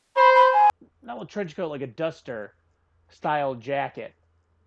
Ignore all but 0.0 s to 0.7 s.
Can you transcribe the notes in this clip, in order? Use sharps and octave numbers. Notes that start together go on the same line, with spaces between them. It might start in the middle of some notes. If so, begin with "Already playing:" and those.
C5 B5
B5
G#5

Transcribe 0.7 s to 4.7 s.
not a trench coat, like a duster style jacket,